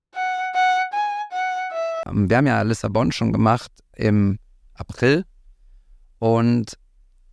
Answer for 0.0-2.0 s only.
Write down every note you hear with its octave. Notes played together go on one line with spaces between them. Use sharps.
F#5
F#5
G#5
F#5
E5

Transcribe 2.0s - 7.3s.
Wir haben ja Lissabon schon gemacht im April. Und